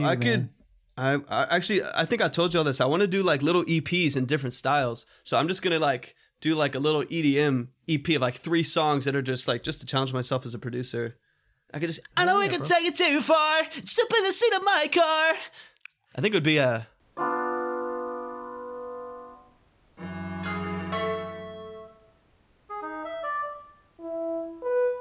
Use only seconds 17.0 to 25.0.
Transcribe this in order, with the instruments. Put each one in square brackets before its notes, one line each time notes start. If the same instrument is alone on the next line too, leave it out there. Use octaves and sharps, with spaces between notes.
[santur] B3 D4 F4 D5
[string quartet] F#2 E3
[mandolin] G#4 F6
A3 E5
[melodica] G#4
D#4
E5
D5
[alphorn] E4
B4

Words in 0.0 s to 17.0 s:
or two. I man. could. I, I actually. I think I told y'all this. I want to do like little EPs in different styles. So I'm just gonna like do like a little EDM EP of like three songs that are just like just to challenge myself as a producer. I could just. I know we yeah, can bro. take it too far. Step in the seat of my car. I think it would be a.